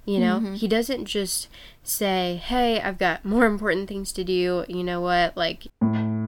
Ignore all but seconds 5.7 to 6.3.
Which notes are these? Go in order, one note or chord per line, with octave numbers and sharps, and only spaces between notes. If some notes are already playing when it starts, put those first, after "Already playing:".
A2